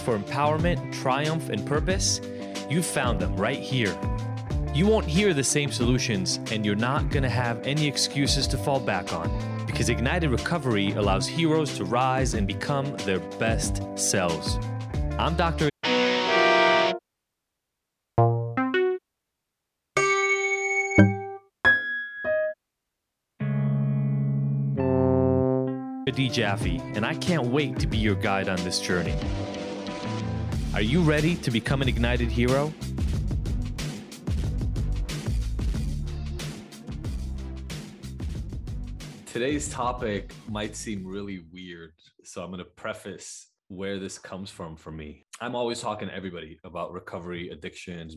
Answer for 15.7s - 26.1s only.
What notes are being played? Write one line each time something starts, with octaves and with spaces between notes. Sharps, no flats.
F#3 B3 D#4
F4 G4 A#4 E5
A#2
C4
F#4
G4 C#7
G#2 G3 G6
G#6
D#5
C#3 G#3 A3
F#2 C3 A5
C4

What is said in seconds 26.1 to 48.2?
Adi Jaffe, and I can't wait to be your guide on this journey. Are you ready to become an ignited hero? Today's topic might seem really weird, so I'm going to preface where this comes from for me. I'm always talking to everybody about recovery, addictions,